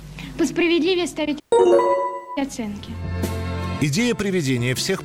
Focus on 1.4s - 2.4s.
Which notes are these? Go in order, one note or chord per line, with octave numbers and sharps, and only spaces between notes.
A#4
F#4
F4
C#5
B5